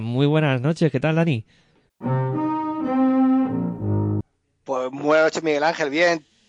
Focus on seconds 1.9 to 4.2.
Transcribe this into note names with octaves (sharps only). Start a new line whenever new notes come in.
C3
D#4
C4
A#1
G#1